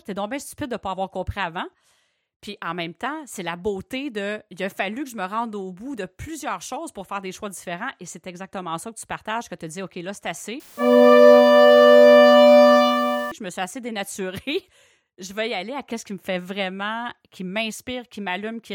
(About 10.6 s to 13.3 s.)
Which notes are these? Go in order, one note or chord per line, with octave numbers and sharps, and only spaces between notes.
B3 D5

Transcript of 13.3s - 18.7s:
Je me suis assez dénaturée. je vais y aller à ce qui me fait vraiment, qui m'inspire, qui m'allume, qui